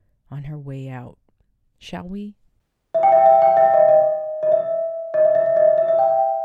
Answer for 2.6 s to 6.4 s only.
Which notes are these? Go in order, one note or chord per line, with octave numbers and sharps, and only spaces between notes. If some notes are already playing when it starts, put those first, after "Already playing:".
E5
G5
E5
E5
G5
E5
D#5
D#5
D#5
E5
D#5
E5
E5
E5
D#5
E5
E5
E5
G5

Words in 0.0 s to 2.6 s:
on her way out. Shall we?